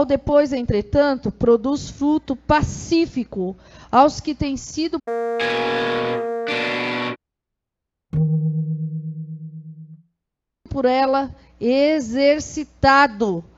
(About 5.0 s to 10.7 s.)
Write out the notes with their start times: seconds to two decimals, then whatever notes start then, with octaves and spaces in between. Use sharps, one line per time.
5.08 A#3
5.41 B2 G#4
6.48 B2 D4
8.13 D#3 E3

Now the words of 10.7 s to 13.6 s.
por ela exercitado,